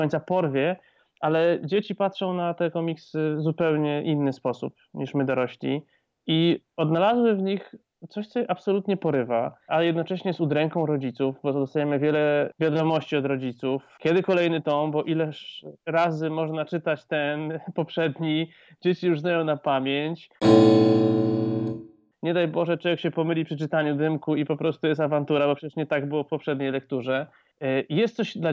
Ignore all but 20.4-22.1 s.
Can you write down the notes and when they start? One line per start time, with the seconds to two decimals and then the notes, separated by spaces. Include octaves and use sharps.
20.42 B1 A2 D3